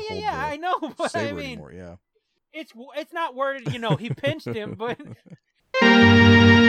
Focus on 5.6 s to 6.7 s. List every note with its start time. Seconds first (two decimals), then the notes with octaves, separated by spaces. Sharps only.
5.74 C5
5.81 G3 A#3 A#4
6.02 G2
6.21 G2
6.40 G2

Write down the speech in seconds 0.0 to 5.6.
yeah, hold yeah. I the know, but I saber mean, anymore. Yeah. it's it's not worded. You know, he pinched him, but